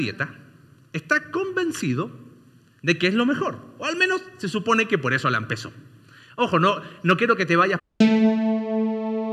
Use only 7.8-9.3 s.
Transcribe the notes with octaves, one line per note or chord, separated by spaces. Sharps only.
A3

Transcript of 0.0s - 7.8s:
dieta, está convencido de que es lo mejor. O al menos se supone que por eso la empezó. Ojo, no, no quiero que te vayas